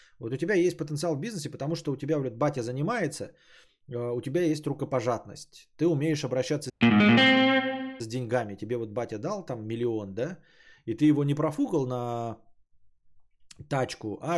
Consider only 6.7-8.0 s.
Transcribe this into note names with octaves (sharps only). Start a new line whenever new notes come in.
A#2
G#2
G#3
A#2
C4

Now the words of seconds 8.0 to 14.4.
с деньгами, тебе вот батя дал там миллион, да, и ты его не профукал на тачку, а